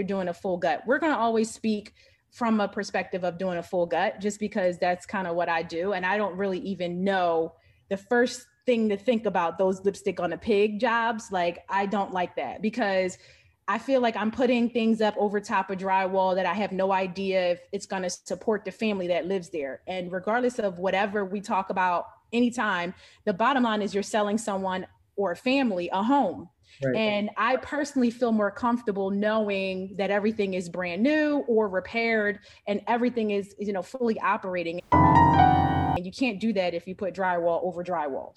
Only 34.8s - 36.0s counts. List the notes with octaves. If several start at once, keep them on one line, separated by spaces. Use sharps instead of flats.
F#1 F2 C3 D#3 B5
A5
A#5
G5
F#5